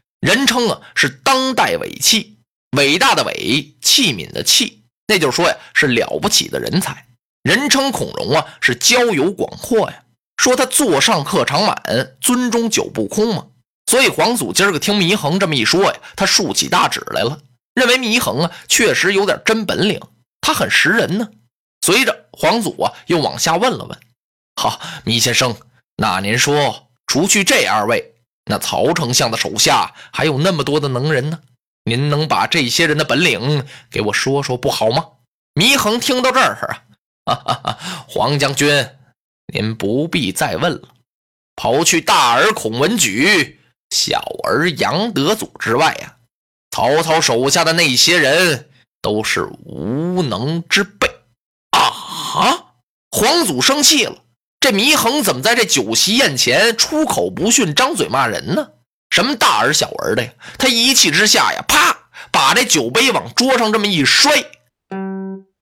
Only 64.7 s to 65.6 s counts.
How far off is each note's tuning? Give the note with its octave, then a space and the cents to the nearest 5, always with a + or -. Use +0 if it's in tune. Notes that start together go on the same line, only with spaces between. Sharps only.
G3 -35